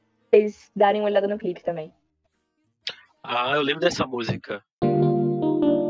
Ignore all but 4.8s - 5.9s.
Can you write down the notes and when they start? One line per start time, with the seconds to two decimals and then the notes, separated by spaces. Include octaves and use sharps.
4.82 D3 G3 A#3 F4
5.02 F4
5.42 D#4
5.62 D4